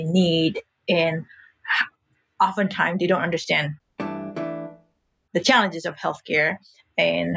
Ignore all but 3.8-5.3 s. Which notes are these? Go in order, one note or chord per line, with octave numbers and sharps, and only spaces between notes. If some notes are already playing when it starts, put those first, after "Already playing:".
G2 E3 A3 D4
E3 A3 D4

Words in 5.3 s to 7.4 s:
the challenges of healthcare and